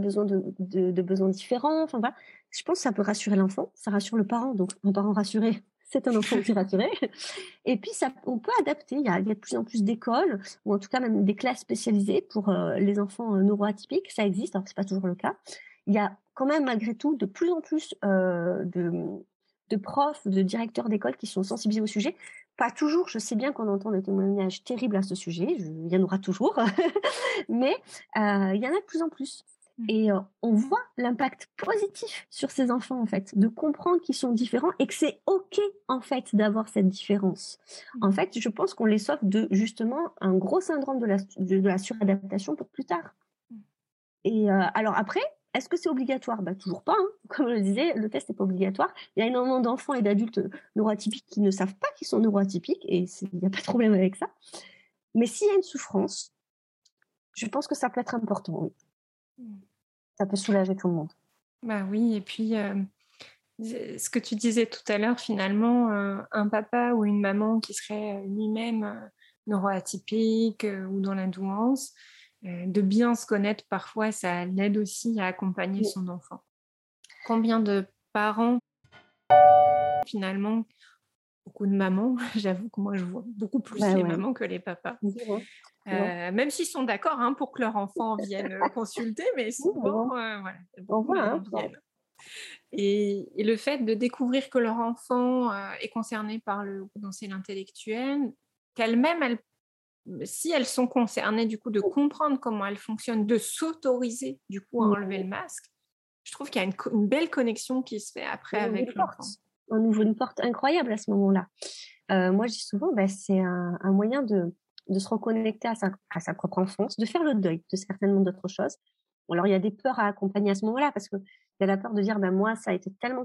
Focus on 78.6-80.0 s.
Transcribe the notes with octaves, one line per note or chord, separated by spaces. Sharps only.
D5 F#5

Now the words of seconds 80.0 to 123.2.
finalement beaucoup de mamans. J'avoue que moi, je vois beaucoup plus bah les mamans que les papas. Euh, même s'ils sont d'accord hein, pour que leur enfant vienne euh, consulter, mais souvent, euh, voilà. Hein, et, le fait de découvrir que leur enfant est concerné par le potentiel intellectuel, qu'elles-mêmes, elles, si elles sont concernées, du coup, de comprendre comment elles fonctionnent, de s'autoriser, du coup, à enlever le masque, je trouve qu'il y a une, belle connexion qui se fait après avec l'enfant on ouvre une porte incroyable à ce moment-là. Euh, moi, je dis souvent, bah, c'est un, un, moyen de, de se reconnecter à sa, à sa propre enfance, de faire le deuil de certainement d'autres choses. Alors, il y a des peurs à accompagner à ce moment-là, parce que il y a la peur de dire, ben moi, ça a été tellement